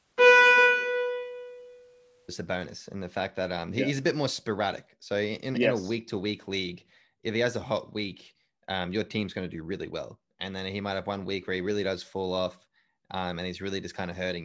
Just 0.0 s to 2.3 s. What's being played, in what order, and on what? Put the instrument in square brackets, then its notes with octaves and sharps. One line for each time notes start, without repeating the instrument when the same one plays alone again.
[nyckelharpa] B4